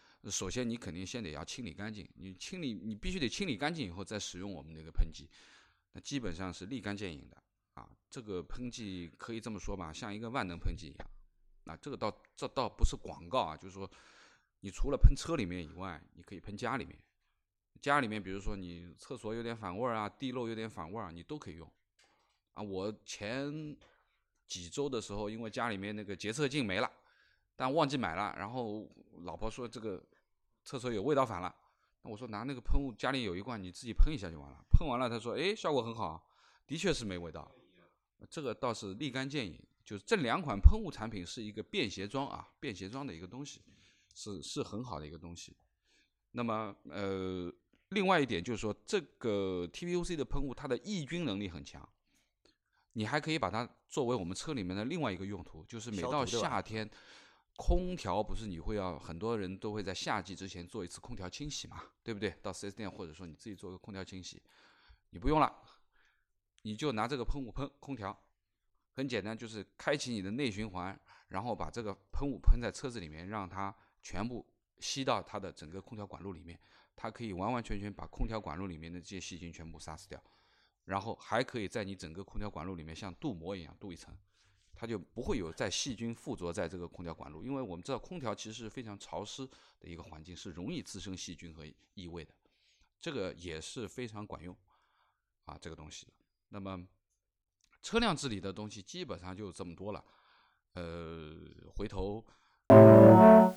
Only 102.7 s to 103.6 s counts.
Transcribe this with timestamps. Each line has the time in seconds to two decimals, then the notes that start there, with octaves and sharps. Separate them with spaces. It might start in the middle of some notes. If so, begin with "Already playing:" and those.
Already playing: A2 C3
102.85 G3
103.00 F#3
103.15 A3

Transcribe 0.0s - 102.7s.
首先，你肯定先得要清理干净，你清理，你必须得清理干净以后再使用我们那个喷剂，那基本上是立竿见影的。啊，这个喷剂可以这么说吧，像一个万能喷剂一样。那这个倒这倒不是广告啊，就是说，你除了喷车里面以外，你可以喷家里面。家里面，比如说你厕所有点反味儿啊，地漏有点反味儿，你都可以用。啊，我前几周的时候，因为家里面那个洁厕净没了，但忘记买了，然后老婆说这个厕所有味道反了，那我说拿那个喷雾，家里有一罐，你自己喷一下就完了。喷完了，他说，哎，效果很好，的确是没味道。这个倒是立竿见影，就是这两款喷雾产品是一个便携装啊，便携装的一个东西，是是很好的一个东西。那么呃，另外一点就是说，这个 TVOC 的喷雾它的抑菌能力很强，你还可以把它作为我们车里面的另外一个用途，就是每到夏天，空调不是你会要很多人都会在夏季之前做一次空调清洗嘛，对不对？到 4S 店或者说你自己做个空调清洗，你不用了。你就拿这个喷雾喷空调，很简单，就是开启你的内循环，然后把这个喷雾喷在车子里面，让它全部吸到它的整个空调管路里面，它可以完完全全把空调管路里面的这些细菌全部杀死掉，然后还可以在你整个空调管路里面像镀膜一样镀一层，它就不会有在细菌附着在这个空调管路，因为我们知道空调其实是非常潮湿的一个环境，是容易滋生细菌和异味的，这个也是非常管用啊，这个东西。那么，车辆治理的东西基本上就这么多了。呃，回头